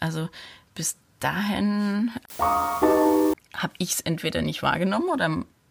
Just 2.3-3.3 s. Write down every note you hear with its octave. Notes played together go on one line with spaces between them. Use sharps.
F5 A#5 C#6 D#6
D#4 G4 B4 D#5 A5 C#6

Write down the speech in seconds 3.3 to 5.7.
habe ich es entweder nicht wahrgenommen oder